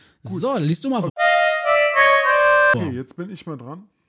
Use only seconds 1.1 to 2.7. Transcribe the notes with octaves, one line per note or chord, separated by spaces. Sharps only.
D#5 F5
D5 E5
C#5 D#5
C5 D5